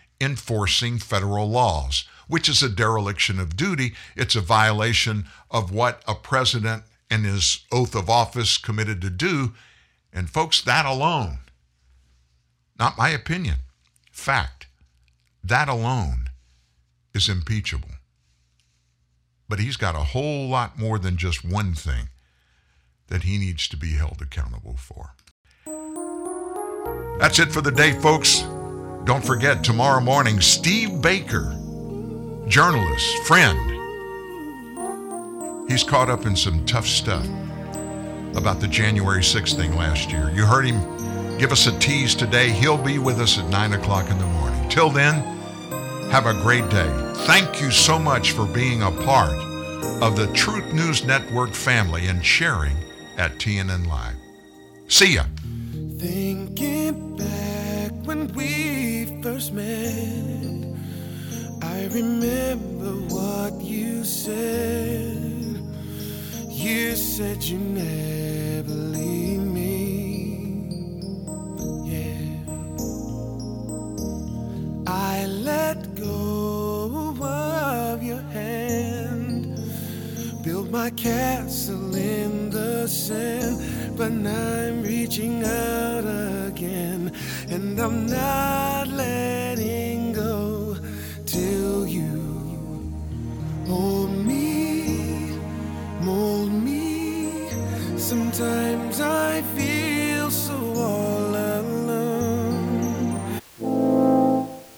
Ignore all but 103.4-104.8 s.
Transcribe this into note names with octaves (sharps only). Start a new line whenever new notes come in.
A2 E3 A3 C4 D#4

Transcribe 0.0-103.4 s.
enforcing federal laws, which is a dereliction of duty. It's a violation of what a president and his oath of office committed to do. And folks, that alone, not my opinion, fact, that alone is impeachable. But he's got a whole lot more than just one thing that he needs to be held accountable for. That's it for the day, folks. Don't forget, tomorrow morning, Steve Baker, journalist, friend, he's caught up in some tough stuff about the January 6th thing last year. You heard him give us a tease today. He'll be with us at 9 o'clock in the morning. Till then, have a great day. Thank you so much for being a part of the Truth News Network family and sharing at TNN Live. See ya. Thinking back when we first met, I remember what you said. You said you never leave me. Yeah. I let my castle in the sand, but now I'm reaching out again, and I'm not letting go till you hold me, mold me. Sometimes I feel so all alone.